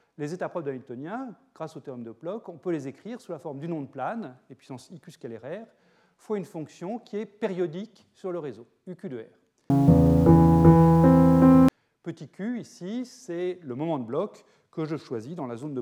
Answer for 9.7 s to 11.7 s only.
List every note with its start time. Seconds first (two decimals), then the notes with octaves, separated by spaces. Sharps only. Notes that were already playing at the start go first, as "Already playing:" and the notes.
Already playing: C#3 E3
9.88 E2
10.26 E3
10.65 E3
11.04 C4
11.42 C4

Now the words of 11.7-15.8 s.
Petit q, ici, c'est le moment de bloc que je choisis dans la zone de